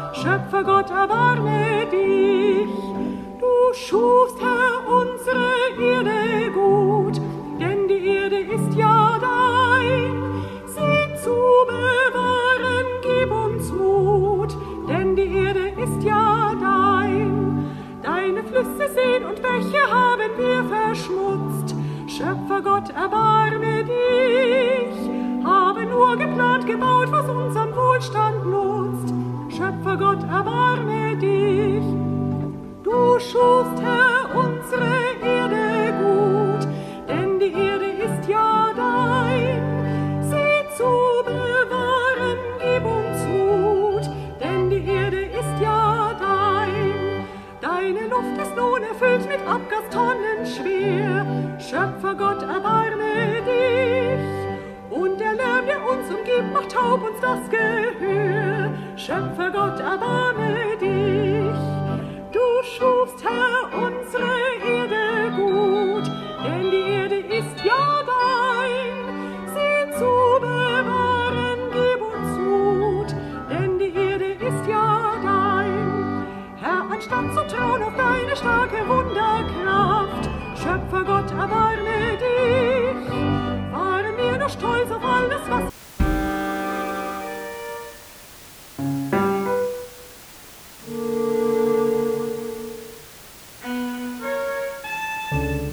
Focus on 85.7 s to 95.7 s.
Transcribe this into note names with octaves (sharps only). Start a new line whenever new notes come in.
D2 G3 B3 D#4 D6
A#4 D5
C#3
G3
B4
D3 A#3
B3
A#4 C#5
A5
C#2 D3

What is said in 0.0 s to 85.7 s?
Schöpfer Gott, erbarme dich. Du schufst, Herr, unsere Erde gut, wir verschmutzt. Schöpfer Gott, erbarme dich. Haben nur geplant, gebaut, was unserem Wohlstand nutzt. Schöpfer Gott, erbarme dich. Du schufst, Herr, unsere Nun erfüllt mit Abgastonnen schwer. Schöpfer Gott, erbarme dich. Und der Lärm, der uns umgibt, macht taub uns das Gehör. Schöpfer Gott, erbarme dich. statt zu trauen auf deine starke Wunderkraft. Schöpfer Gott, erbarme dich. Waren wir nur stolz auf alles, was